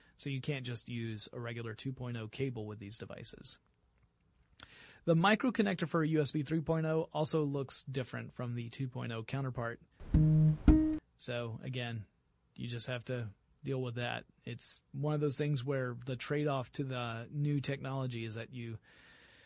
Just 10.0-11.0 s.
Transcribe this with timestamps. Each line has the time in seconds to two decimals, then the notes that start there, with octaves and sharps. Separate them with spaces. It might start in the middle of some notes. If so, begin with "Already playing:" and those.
10.14 D#3
10.68 D#4